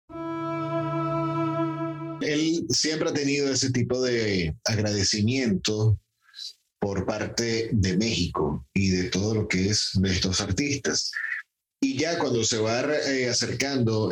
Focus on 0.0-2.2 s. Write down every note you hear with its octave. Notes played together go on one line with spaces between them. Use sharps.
D3 E4